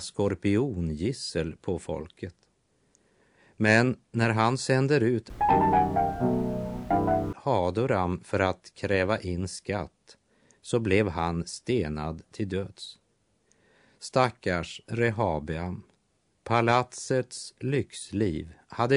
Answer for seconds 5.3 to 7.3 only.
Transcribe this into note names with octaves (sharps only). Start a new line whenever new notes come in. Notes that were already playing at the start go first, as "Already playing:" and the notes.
G#5
F#2 D#3 G3 G5 A5
A5
F#5 G#5
F5 G5
B2 F#3 A3
G2 E3 A3 F5 G5
E5 F#5